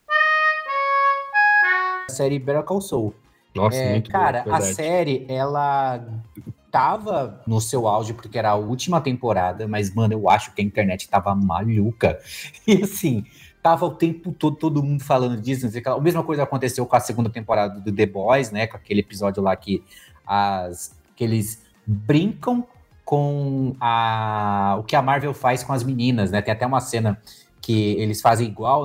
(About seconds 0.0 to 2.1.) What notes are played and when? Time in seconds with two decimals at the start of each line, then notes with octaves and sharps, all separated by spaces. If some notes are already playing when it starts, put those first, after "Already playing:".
0.10 D#5
0.68 C#5
1.34 G#5
1.63 F#4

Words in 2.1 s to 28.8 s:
série Better Call Saul. Nossa, É, muito cara, bom, a série, ela tava no seu auge porque era a última temporada, mas, mano, eu acho que a internet tava maluca. E assim, tava o tempo todo todo mundo falando disso. não sei. A mesma coisa aconteceu com a segunda temporada do The Boys, né? Com aquele episódio lá que, as, que eles brincam com a, o que a Marvel faz com as meninas, né? Tem até uma cena que eles fazem igual,